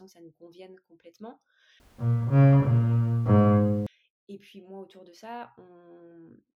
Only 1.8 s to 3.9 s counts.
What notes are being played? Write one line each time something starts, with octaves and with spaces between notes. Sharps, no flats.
A#2
C#3
A#2
G#2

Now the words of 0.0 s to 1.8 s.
que ça nous convienne complètement.